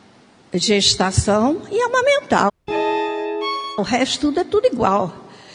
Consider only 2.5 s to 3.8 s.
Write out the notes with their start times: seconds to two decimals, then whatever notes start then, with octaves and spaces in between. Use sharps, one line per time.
2.68 E4 G#4 D#5 A5
3.42 C#6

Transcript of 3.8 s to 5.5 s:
O resto tudo é tudo igual.